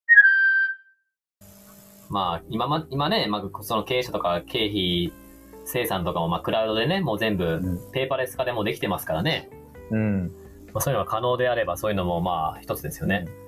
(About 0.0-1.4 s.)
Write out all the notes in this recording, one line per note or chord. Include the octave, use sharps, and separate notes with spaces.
A#6
G#6
G6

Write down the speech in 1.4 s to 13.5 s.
まあ、今ま、今ね、まあ、その経営者とか経費生産とかも、まあ、クラウドでね、もう全部、うん。ペーパーレス化でもうできてますからね。うん。まあ、そういうのが可能であれば、そういうのもまあ、一つですよね。